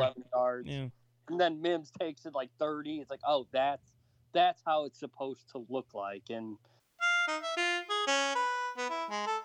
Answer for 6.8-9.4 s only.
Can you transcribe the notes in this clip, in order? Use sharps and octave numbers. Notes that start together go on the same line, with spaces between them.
F5
D#4
E5
F4
G#4
C#4
B4
B3
E4
G#3
A4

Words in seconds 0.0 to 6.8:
11 yards, Yeah. and then Mims takes it like 30. It's like, oh, that's that's how it's supposed to look like, and